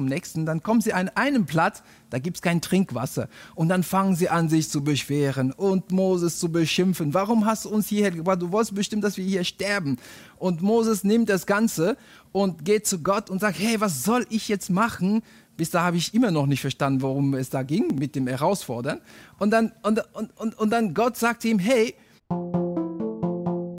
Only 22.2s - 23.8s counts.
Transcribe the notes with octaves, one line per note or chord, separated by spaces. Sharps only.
F3
F3
E4
A3
F3
F3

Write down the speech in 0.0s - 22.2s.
zum nächsten. Dann kommen sie an einen Platz, da gibt es kein Trinkwasser. Und dann fangen sie an, sich zu beschweren und Moses zu beschimpfen. Warum hast du uns hierher gebracht? Du wolltest bestimmt, dass wir hier sterben. Und Moses nimmt das Ganze und geht zu Gott und sagt, hey, was soll ich jetzt machen? Bis da habe ich immer noch nicht verstanden, worum es da ging mit dem Herausfordern. Und dann, und, und, und, und dann Gott sagt ihm, hey,